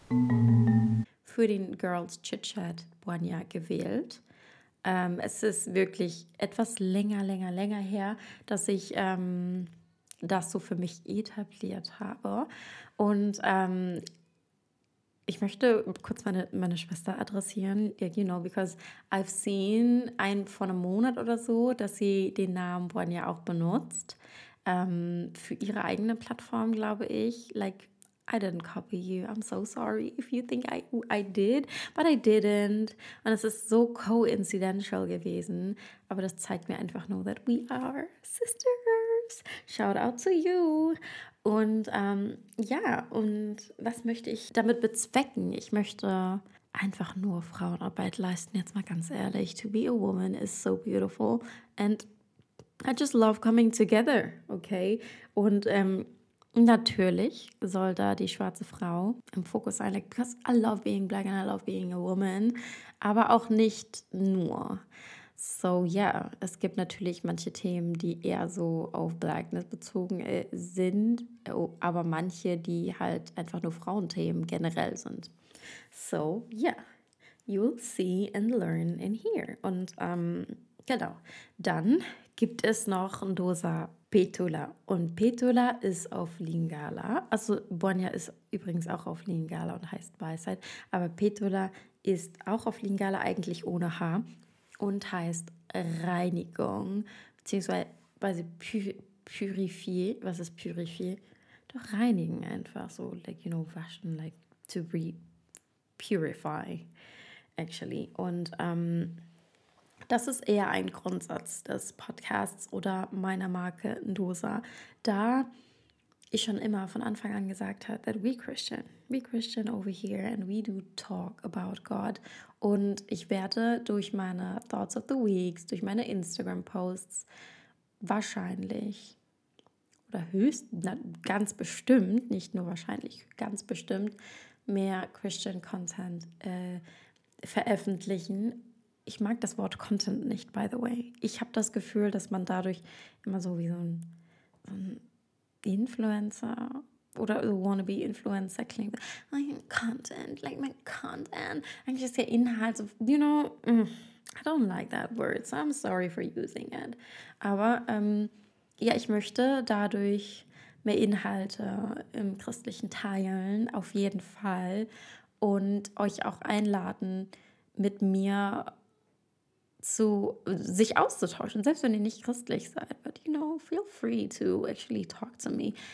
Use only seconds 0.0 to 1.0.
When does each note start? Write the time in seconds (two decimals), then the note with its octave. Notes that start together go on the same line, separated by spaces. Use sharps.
0.11 B2 B3
0.30 A#2 A#3
0.48 A2 A3
0.67 A2 A3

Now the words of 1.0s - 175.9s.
für den Girls Chit Chat Boanya gewählt. Ähm, es ist wirklich etwas länger, länger, länger her, dass ich ähm, das so für mich etabliert habe. Und ähm, ich möchte kurz meine, meine Schwester adressieren, you know, because I've seen ein vor einem Monat oder so, dass sie den Namen Boanya auch benutzt. Ähm, für ihre eigene Plattform, glaube ich. Like, I didn't copy you. I'm so sorry if you think I, I did, but I didn't. Und es ist so coincidental gewesen. Aber das zeigt mir einfach nur, that we are sisters. Shout out to you. Und ähm, ja, und was möchte ich damit bezwecken? Ich möchte einfach nur Frauenarbeit leisten. Jetzt mal ganz ehrlich, to be a woman is so beautiful and I just love coming together, okay? Und ähm, natürlich soll da die schwarze Frau im Fokus sein, like, because I love being black and I love being a woman, aber auch nicht nur. So ja, yeah, es gibt natürlich manche Themen, die eher so auf Blackness bezogen äh, sind, oh, aber manche, die halt einfach nur Frauenthemen generell sind. So ja, yeah, you'll see and learn in here. Und ähm, genau, dann gibt es noch ein Dosa Petula. Und Petula ist auf Lingala. Also Bonja ist übrigens auch auf Lingala und heißt Weisheit. Aber Petula ist auch auf Lingala eigentlich ohne H und heißt Reinigung, beziehungsweise purifier. Was ist purifier? Doch reinigen einfach so, like, you know, waschen, like to re purify, actually. Und ähm, das ist eher ein Grundsatz des Podcasts oder meiner Marke Ndosa, da ich schon immer von Anfang an gesagt habe, that we Christian, we Christian over here and we do talk about God. Und ich werde durch meine Thoughts of the Weeks, durch meine Instagram-Posts wahrscheinlich oder höchst, na, ganz bestimmt, nicht nur wahrscheinlich, ganz bestimmt mehr Christian Content äh, veröffentlichen. Ich mag das Wort Content nicht, by the way. Ich habe das Gefühl, dass man dadurch immer so wie so ein, so ein Influencer oder wannabe Influencer klingt. Like Content, like my content. Eigentlich ist ja Inhalt, so, you know, mm, I don't like that word, so I'm sorry for using it. Aber ähm, ja, ich möchte dadurch mehr Inhalte im christlichen teilen, auf jeden Fall. Und euch auch einladen, mit mir zu sich auszutauschen, selbst wenn ihr nicht christlich seid. But you know, feel free to actually talk to me